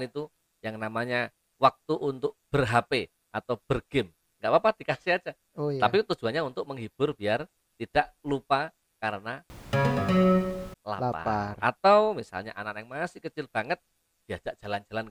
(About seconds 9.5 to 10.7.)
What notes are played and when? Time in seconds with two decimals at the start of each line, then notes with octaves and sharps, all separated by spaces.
9.73 C#3
9.85 B3
9.97 G2
10.08 F#3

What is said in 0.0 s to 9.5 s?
itu yang namanya waktu untuk ber-HP atau bergame. nggak apa-apa dikasih aja. Oh iya. Tapi tujuannya untuk menghibur biar tidak lupa karena